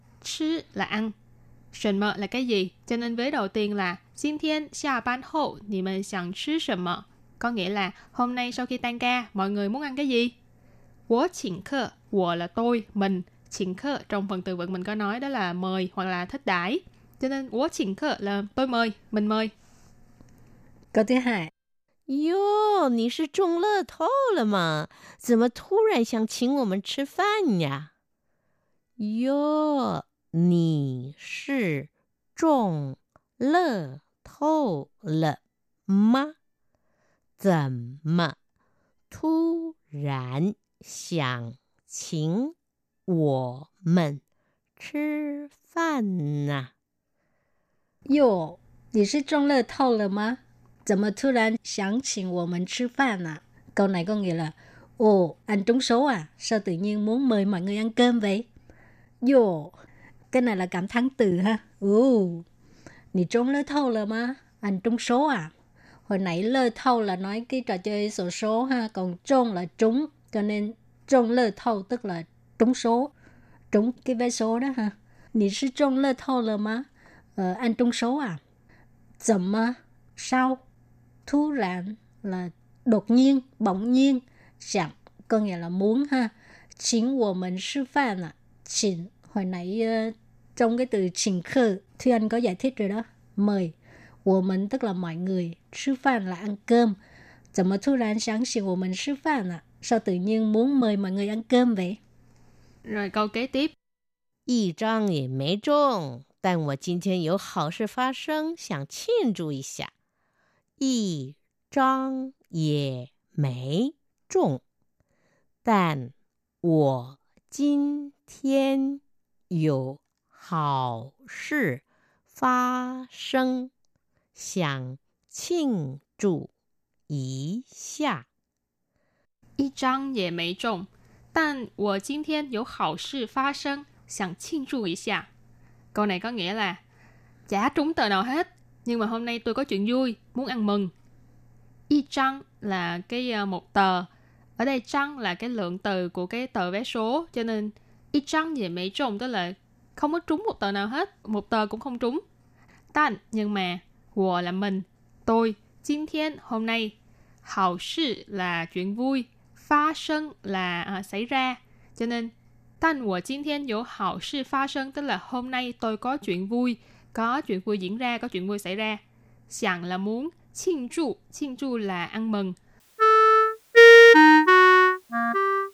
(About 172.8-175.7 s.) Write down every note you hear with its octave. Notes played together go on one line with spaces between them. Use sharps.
A4
A#4
D#4
F#4
A#3
G4